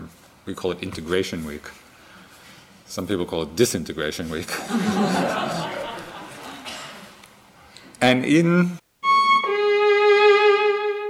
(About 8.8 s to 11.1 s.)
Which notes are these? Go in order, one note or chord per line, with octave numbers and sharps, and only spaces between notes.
C#6
G#4